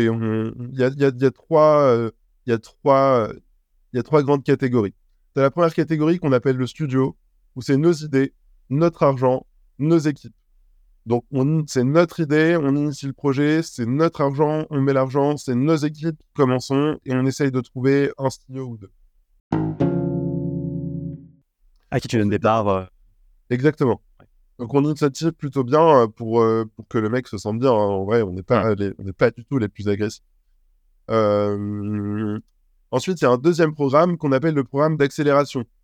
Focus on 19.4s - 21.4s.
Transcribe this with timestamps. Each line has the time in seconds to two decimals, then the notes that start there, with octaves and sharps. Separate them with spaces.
19.52 G#1
19.80 E2 C#3 F3